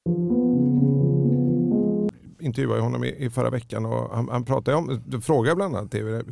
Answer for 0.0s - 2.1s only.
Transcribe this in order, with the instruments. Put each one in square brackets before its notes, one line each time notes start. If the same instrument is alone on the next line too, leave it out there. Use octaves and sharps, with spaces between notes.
[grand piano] F3
B3
C#3
C#3
F3
B3
F3
G#3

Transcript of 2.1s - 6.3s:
intervjuade honom i, förra veckan och han, han pratade om, du frågade bland annat hur